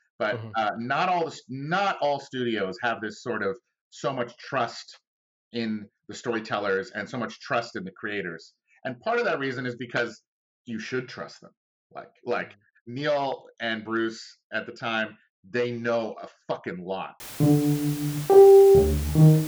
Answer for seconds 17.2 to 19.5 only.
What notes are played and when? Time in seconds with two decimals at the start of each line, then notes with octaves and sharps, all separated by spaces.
17.40 D3
18.30 G4
18.75 D2
19.15 D#3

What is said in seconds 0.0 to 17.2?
But mm-hmm. uh, not all the, not all studios have this sort of so much trust in the storytellers and so much trust in the creators. And part of that reason is because you should trust them. Like like mm-hmm. Neil and Bruce at the time, they know a fucking lot.